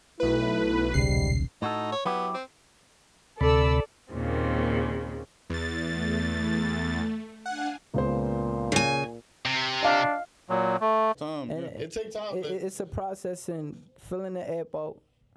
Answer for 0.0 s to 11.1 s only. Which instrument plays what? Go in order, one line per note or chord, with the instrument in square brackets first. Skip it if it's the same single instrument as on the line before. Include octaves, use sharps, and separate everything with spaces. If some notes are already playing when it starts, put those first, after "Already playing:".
[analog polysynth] B1 B4 [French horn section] A3 E4
[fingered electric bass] D#1 B1 C#3 [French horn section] G#2 G3 [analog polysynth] C7
[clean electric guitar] A2 F#4 A4 [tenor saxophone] D#4
[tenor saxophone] C#5
[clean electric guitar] F#3 E4 G4 [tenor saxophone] B3
[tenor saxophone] C4
[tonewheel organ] D2 C3 B5 [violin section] A4 D5 E6
[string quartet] D#2 A#2 C#3 C4
[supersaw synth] E2 A6
[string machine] A3
[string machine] D4 F5 G#5 [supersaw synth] F#5
[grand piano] C#2 B3 C5 [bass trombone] A#2
[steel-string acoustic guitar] C#3 G#5
[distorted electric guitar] C3
[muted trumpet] D4 [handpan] D#5 F5
[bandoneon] A#2 F#3
A3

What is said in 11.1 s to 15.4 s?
time, it- It take time. it's a process and filling the app out,